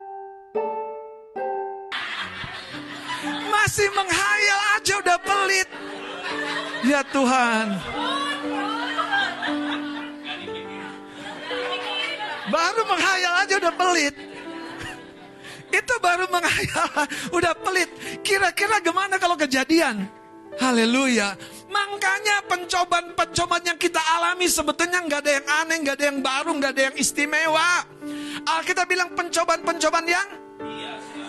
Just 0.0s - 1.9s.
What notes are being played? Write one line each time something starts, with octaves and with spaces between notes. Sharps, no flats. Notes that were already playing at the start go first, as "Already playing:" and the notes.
Already playing: G4 A5
A4 D5 A5
G4 C5 A5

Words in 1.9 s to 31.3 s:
Masih menghayal aja udah pelit. Ya Tuhan. Baru menghayal aja udah pelit. Itu baru menghayal, udah pelit. Kira-kira gimana kalau kejadian? Haleluya. Makanya pencobaan-pencobaan yang kita alami sebetulnya nggak ada yang aneh, nggak ada yang baru, nggak ada yang istimewa. Alkitab bilang pencobaan-pencobaan yang